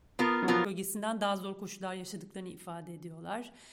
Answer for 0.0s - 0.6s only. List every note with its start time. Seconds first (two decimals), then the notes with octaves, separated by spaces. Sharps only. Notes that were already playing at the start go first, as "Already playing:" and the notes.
0.19 B3 F4 A#4
0.42 F#3
0.48 F3 B3 F4 A#4